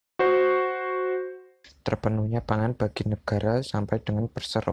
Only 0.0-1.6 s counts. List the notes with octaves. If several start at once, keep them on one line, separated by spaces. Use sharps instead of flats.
F#4 C5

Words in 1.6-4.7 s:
terpenuhnya pangan bagi negara sampai dengan